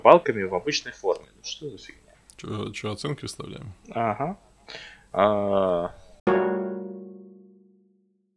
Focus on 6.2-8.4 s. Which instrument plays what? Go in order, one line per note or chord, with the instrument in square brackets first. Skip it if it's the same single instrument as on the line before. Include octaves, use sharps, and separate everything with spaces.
[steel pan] G3 A3 F4 F#4 A#4 C#5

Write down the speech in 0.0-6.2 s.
палками в обычной форме. Ну, что за фигня? Что оценки выставляем? Ага. А,